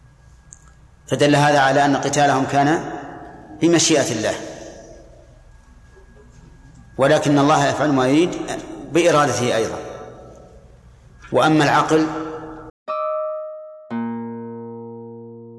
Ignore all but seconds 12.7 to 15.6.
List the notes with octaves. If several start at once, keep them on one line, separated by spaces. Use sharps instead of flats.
D#5 D6 E6
A#2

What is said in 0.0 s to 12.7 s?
فدل هذا على أن قتالهم كان بمشيئة الله. ولكن الله يفعل ما يريد بإرادته أيضا. وأما العقل